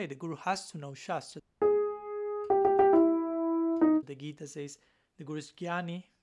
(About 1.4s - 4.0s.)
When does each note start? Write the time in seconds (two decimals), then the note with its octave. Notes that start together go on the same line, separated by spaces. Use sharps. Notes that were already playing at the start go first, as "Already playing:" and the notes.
1.62 G#4
2.50 G4
2.65 G4
2.79 G4
2.93 E4
3.81 D#4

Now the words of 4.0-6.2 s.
The Gita says the Guru's Jnani,